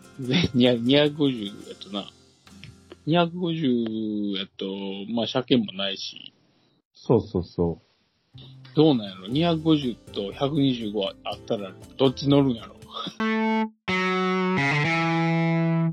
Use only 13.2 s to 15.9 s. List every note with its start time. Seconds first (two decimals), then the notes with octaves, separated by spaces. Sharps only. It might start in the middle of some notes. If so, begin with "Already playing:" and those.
Already playing: A3
13.89 F#3
14.57 C#3
14.71 D3
14.85 E3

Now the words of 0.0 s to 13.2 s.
で、200 250やとな。250やと、まあ、車検もないし、そうそうそ どうなんやろ ?250 と125はあったら、どっち乗るんやろ